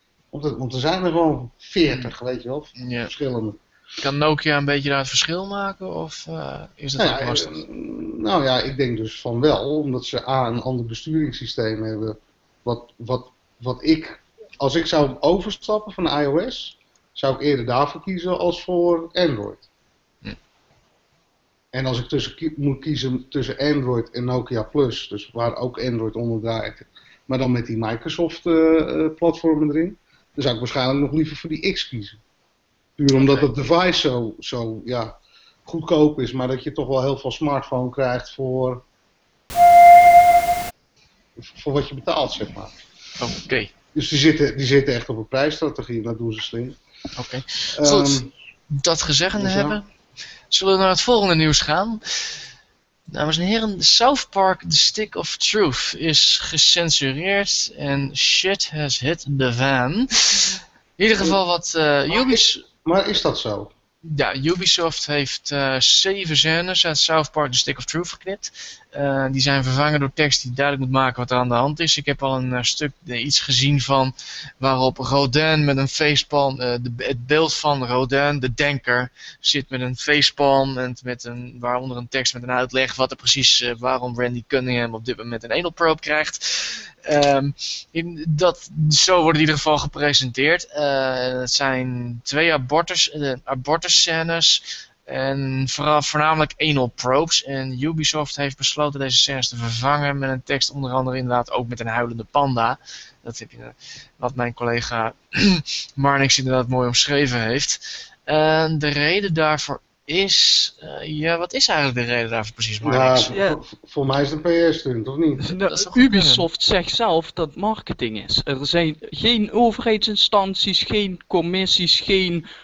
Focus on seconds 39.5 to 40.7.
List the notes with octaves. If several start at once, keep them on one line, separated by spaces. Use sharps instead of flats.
F5